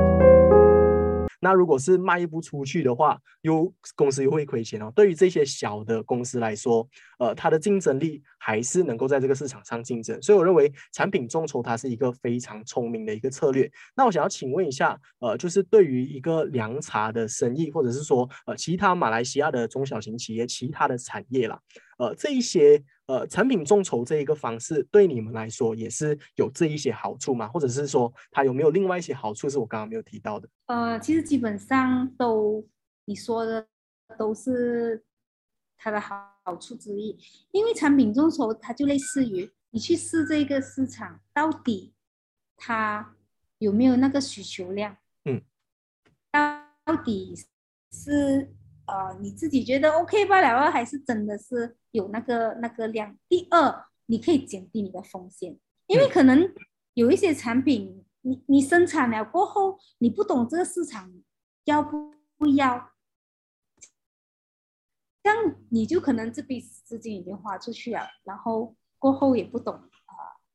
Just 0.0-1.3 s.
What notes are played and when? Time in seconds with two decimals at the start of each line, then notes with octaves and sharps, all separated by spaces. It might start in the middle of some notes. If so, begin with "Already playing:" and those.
Already playing: E2 E3 G3 C#5
0.20 C5
0.51 G#4